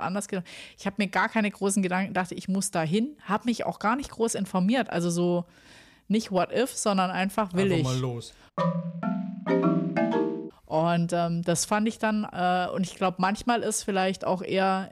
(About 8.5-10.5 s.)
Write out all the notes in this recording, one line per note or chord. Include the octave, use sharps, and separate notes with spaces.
E3 F3 C5 C#5 B5 D6
F#3 G#3 B3
F3 B3 C#4 G4 C5 D#5
E3 F#3 C4 D#4 E4
A3 A#3 E4 D5 E5 G#5
D#4 E4 G4 A#4 A5 A#5